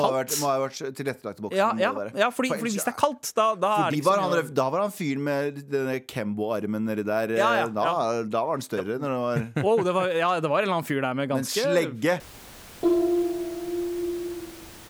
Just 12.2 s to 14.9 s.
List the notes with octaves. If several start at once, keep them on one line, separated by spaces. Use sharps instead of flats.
E4 F4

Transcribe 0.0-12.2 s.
må ha vært, må ha vært tilrettelagt i boksen. Ja, ja, ja fordi, fordi hvis det er kaldt, da, da er det liksom, var han, da var han fyren med denne Kembo-armen nedi der. eh, Ja, ja, da, da var han større. Når det var Wow, det var, ja, det var en eller annen fyr der med En ganske slegge.